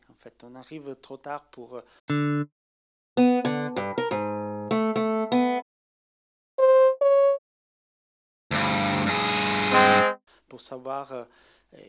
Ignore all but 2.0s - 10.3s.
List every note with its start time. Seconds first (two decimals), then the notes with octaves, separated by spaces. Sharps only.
2.10 D3
3.17 B3
3.45 D3
3.76 G2
3.98 A#4
4.11 G#2
4.71 A3
4.96 A3
5.32 B3
6.59 C5
7.02 C#5
8.51 D2 G2
9.06 G2 G#4
9.72 G#3 C4